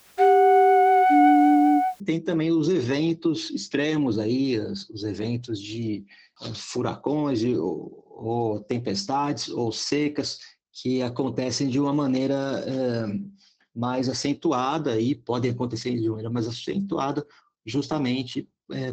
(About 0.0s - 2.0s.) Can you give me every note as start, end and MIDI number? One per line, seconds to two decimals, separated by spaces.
0.18 1.02 67
0.18 1.88 78
1.09 1.77 62